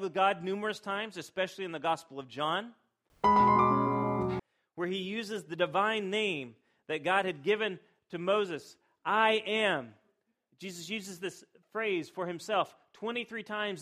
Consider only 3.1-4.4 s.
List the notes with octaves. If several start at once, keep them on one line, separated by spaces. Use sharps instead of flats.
G#3 B5
B5
B2
C6
B2 D6
C#4
G#3
B2
F#3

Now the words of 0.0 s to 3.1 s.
with God numerous times, especially in the Gospel of John,